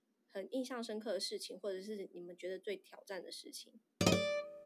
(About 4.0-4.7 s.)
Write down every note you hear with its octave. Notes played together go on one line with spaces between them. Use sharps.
D5
D#5
D5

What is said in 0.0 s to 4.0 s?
很印象深刻的事情，或者是你们觉得最挑战的事情？